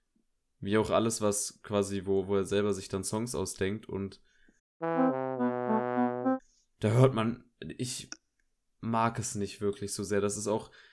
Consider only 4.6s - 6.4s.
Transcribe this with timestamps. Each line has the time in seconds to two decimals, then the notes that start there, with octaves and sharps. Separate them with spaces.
4.82 E3
4.96 C4
5.10 C3
5.39 B2 B3
5.68 A3
5.96 B3
6.24 C4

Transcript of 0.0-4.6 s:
wie auch alles, was quasi, wo, wo er selber sich dann Songs ausdenkt und